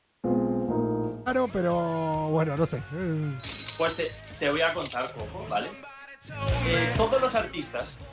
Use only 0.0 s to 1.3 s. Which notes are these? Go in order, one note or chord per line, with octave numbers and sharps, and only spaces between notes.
B1 B2 G#3 C4 F4
A#1 A2 F3 A#3 D#4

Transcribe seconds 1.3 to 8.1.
caro, pero bueno, no sé. Pues te, te voy a contar poco, ¿vale? Eh, todos los artistas